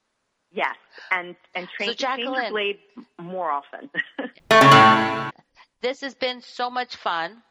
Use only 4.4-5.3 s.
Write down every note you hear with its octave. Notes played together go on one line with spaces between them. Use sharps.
A3
C#3
A2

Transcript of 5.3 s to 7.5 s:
this has been so much fun.